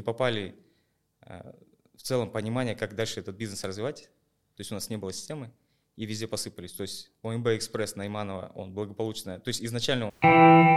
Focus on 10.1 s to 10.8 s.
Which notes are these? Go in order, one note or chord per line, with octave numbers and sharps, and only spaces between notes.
E3 G5